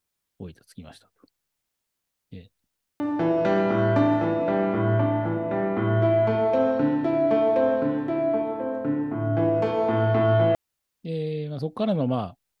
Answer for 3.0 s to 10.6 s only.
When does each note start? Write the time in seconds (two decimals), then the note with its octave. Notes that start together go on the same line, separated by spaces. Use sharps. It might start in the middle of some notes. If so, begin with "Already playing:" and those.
Already playing: D4
3.19 E3
3.45 G3
3.70 A2
3.96 D4
4.21 E3
4.48 G3
4.73 A2
4.99 D4
5.25 E3
5.51 G3
5.77 A2
6.02 E4
6.27 A3
6.53 C4
6.79 D3
7.04 E4
7.31 A3
7.56 C4
7.82 D3
8.08 E4
8.33 A3
8.60 C4
8.85 D3
9.11 A2
9.37 E3
9.62 A3
9.88 A2
10.14 A2
10.40 E3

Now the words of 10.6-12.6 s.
でまあ、そこからのまあ、